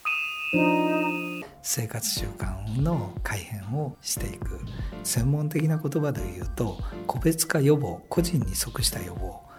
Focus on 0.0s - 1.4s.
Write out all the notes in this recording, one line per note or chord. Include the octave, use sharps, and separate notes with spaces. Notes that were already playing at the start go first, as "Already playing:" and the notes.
D#6 D#7 E7
F3 D4 D#4 C5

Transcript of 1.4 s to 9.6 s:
生活習慣の改変をしていく専門的な言葉で言うと個別化予防個人に即した予防